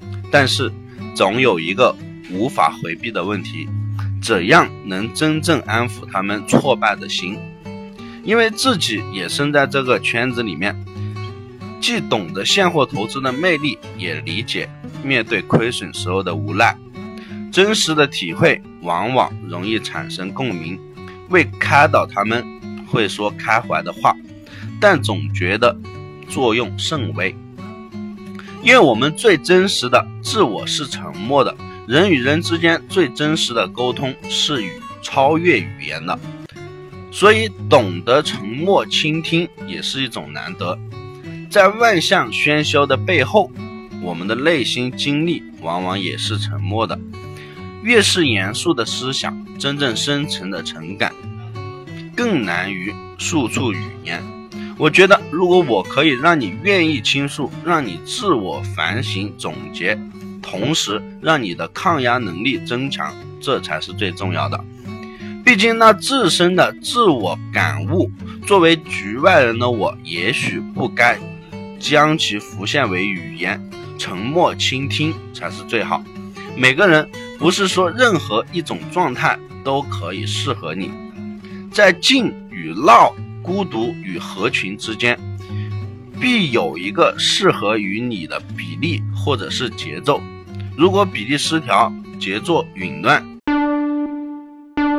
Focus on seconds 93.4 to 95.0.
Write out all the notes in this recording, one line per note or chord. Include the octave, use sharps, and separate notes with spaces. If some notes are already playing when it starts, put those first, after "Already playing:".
D4
D4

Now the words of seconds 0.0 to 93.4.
但是总有一个无法回避的问题：怎样能真正安抚他们挫败的心？因为自己也身在这个圈子里面。既懂得现货投资的魅力，也理解面对亏损时候的无奈。真实的体会往往容易产生共鸣，为开导他们会说开怀的话，但总觉得作用甚微。因为我们最真实的自我是沉默的，人与人之间最真实的沟通是与超越语言的，所以懂得沉默倾听也是一种难得。在万象喧嚣的背后，我们的内心经历往往也是沉默的。越是严肃的思想，真正深层的情感，更难于诉出语言。我觉得，如果我可以让你愿意倾诉，让你自我反省总结，同时让你的抗压能力增强，这才是最重要的。毕竟，那自身的自我感悟，作为局外人的我，也许不该。将其浮现为语言，沉默倾听才是最好。每个人不是说任何一种状态都可以适合你，在静与闹、孤独与合群之间，必有一个适合于你的比例或者是节奏。如果比例失调，节奏紊乱，